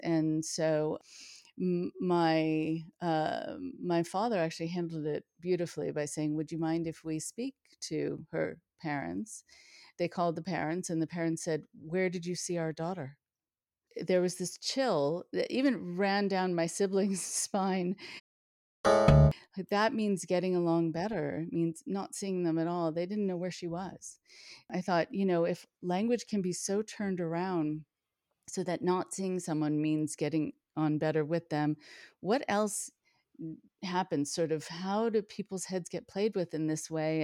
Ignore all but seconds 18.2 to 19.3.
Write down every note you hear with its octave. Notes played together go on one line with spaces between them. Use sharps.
A2 G#3 A3
D2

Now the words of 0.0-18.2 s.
And so my uh, my father actually handled it beautifully by saying, "Would you mind if we speak to her parents?" They called the parents, and the parents said, "Where did you see our daughter?" There was this chill that even ran down my siblings' spine.